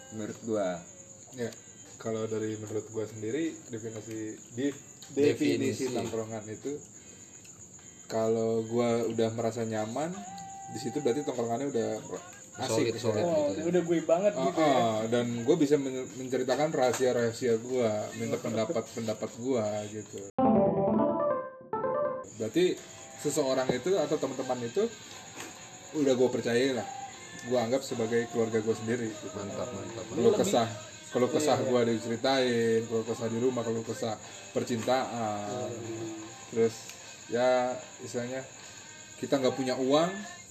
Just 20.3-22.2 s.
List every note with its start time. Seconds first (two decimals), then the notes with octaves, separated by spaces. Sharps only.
20.38 C4
20.45 A3
20.55 G3
20.66 E3
20.77 G3
20.88 A3
20.94 E4
20.99 D4
21.09 E4
21.20 D5
21.30 C5
21.73 A4
21.84 C5
21.94 D5
22.05 C5